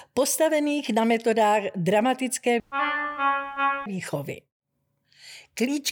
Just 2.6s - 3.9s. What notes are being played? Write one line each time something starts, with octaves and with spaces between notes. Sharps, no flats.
C#4
D4
C#4
C#4